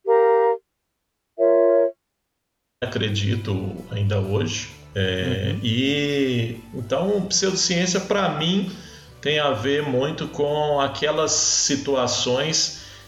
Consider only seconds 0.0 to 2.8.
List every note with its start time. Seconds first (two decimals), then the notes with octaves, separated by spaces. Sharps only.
0.05 G4 A#4 F5 A#5
1.38 F4 A#4 C#5 E5